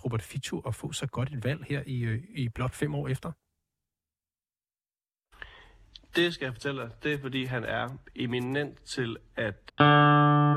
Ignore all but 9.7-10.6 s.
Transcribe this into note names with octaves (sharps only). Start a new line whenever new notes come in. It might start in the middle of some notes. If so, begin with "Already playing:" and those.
D3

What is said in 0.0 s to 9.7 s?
Robert Fico at få så godt et valg her i, i blot fem år efter? Det skal jeg fortælle dig. Det er, fordi han er eminent til at